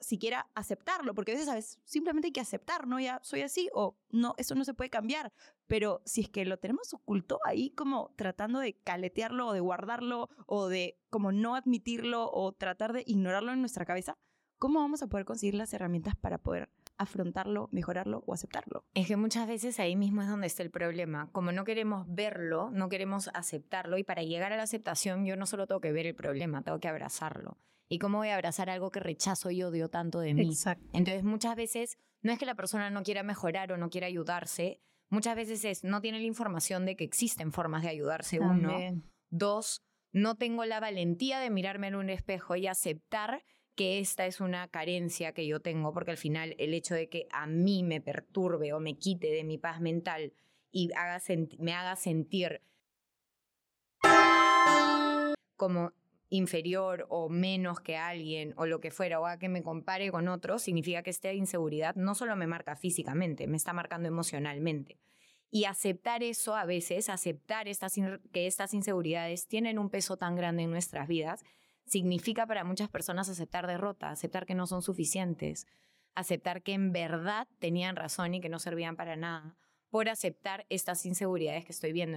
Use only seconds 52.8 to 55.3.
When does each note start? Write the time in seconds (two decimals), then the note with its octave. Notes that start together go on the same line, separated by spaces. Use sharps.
54.04 E4 G4 D#5 G#5 C6 E6 A6
54.66 D4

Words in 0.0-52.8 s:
siquiera aceptarlo, porque a veces. Simplemente hay que aceptar, ¿no? Ya soy así o no, eso no se puede cambiar. Pero si es que lo tenemos oculto ahí como tratando de caletearlo o de guardarlo o de como no admitirlo o tratar de ignorarlo en nuestra cabeza, ¿cómo vamos a poder conseguir las herramientas para poder afrontarlo, mejorarlo o aceptarlo. Es que muchas veces ahí mismo es donde está el problema. Como no queremos verlo, no queremos aceptarlo y para llegar a la aceptación yo no solo tengo que ver el problema, tengo que abrazarlo. ¿Y cómo voy a abrazar algo que rechazo y odio tanto de mí? Exacto. Entonces muchas veces no es que la persona no quiera mejorar o no quiera ayudarse, muchas veces es no tiene la información de que existen formas de ayudarse uno. Dos, no tengo la valentía de mirarme en un espejo y aceptar que esta es una carencia que yo tengo, porque al final el hecho de que a mí me perturbe o me quite de mi paz mental y haga me haga sentir